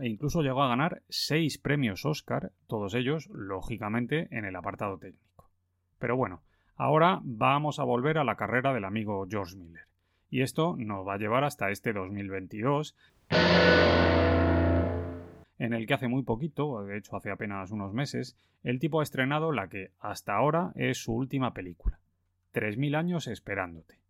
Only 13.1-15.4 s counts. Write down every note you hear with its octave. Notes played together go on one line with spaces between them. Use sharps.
F2 F3 B4 D#5